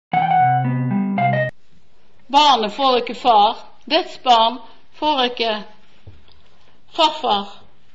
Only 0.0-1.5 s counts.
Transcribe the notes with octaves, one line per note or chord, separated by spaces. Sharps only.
E3 F#5
G5
F#5
C3
B3
G3
C3 F5
D#5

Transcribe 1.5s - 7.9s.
Barnet får ikke far, dets barn får ikke farfar